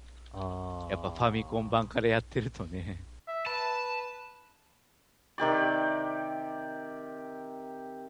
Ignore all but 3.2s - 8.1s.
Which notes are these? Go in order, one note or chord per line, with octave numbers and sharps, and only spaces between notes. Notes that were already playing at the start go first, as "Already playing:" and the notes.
E5
B4 A5
C3 D#3 G4 D5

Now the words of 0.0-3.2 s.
やっぱファミコン版からやってるとね。